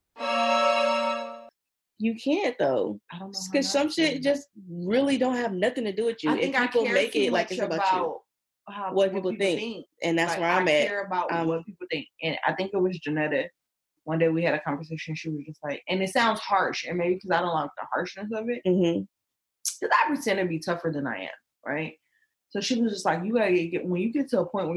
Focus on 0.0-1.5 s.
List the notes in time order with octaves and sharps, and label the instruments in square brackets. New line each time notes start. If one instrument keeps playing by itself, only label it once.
[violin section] A#3 C#5 D5 E6